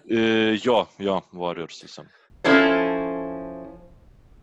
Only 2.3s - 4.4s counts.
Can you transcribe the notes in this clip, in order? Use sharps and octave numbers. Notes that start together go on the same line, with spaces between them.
F3 C#4 E4 A4 C5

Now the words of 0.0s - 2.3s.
E, jo, jo, Warriors visam.